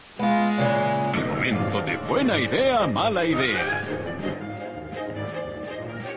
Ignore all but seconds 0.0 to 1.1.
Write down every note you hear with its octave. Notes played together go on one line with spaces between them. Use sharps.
G#3 B3 F4
A#2 C#3 E3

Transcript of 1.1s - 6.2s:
el momento de buena idea, mala idea.